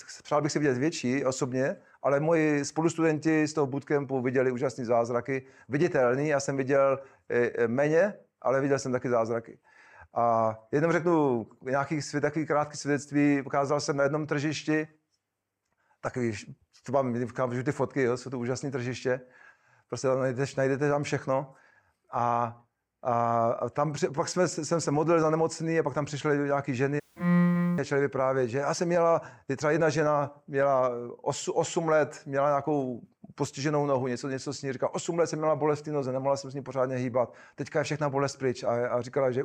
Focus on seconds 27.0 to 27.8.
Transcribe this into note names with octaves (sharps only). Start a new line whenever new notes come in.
F3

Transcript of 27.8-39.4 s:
a začaly vyprávět, že já jsem měla, třeba jedna žena měla 8, 8 let, měla nějakou postiženou nohu, něco, něco s ní říkala, 8 let jsem měla bolest v noze, nemohla jsem s ní pořádně hýbat, teďka je všechna bolest pryč a, a říkala, že je